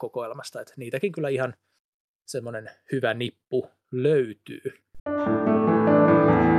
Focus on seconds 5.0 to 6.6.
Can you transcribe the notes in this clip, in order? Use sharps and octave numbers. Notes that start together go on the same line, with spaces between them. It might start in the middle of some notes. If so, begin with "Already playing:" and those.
D4
A2
A3
E3
D4
A2
E2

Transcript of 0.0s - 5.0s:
kokoelmasta, että niitäkin kyllä ihan semmoinen hyvä nippu löytyy.